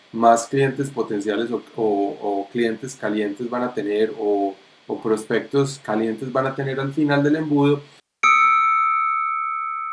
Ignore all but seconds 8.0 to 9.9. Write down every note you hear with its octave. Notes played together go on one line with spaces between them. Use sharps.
D#6 E6 C#7 D7